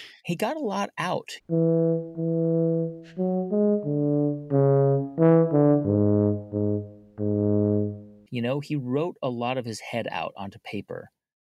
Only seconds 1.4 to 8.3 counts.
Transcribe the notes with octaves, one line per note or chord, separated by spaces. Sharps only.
E3
E3
F#3
G#3
D3
C#3
E3
D3
G#2
G#2
G#2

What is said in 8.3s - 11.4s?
You know, he wrote a lot of his head out onto paper.